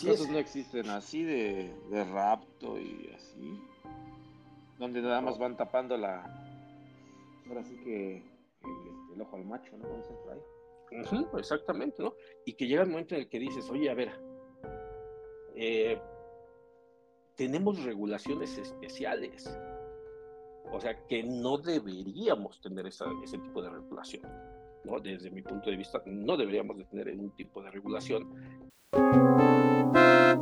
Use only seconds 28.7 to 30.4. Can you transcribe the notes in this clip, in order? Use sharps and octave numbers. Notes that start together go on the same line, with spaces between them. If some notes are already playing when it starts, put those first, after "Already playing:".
C4 G#4 C#5
C3 B3 C4
D4 A4
D#4 F4 C5 E5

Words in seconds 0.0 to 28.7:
Así casos es. no existen así de, de rapto y así? Donde nada más van tapando la. Ahora sí que el, este, el ojo al macho, ¿no? Por ahí. Ujú, exactamente, ¿no? Y que llega el momento en el que dices, oye, a ver, eh, tenemos regulaciones especiales. O sea, que no deberíamos tener esa- ese tipo de regulación. ¿no? Desde mi punto de vista, no deberíamos de tener un tipo de regulación